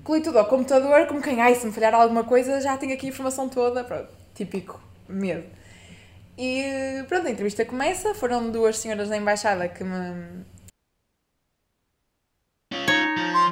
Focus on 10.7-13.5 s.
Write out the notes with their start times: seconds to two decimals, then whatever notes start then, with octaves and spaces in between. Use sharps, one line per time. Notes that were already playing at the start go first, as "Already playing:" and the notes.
12.72 C#4 F4
12.88 D#4 C#5
13.17 F3
13.34 C6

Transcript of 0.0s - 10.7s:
Colei tudo ao computador, como quem, ai, se me falhar alguma coisa, já tenho aqui a informação toda. Pronto, típico, medo. E pronto, a entrevista começa. Foram duas senhoras da embaixada que me,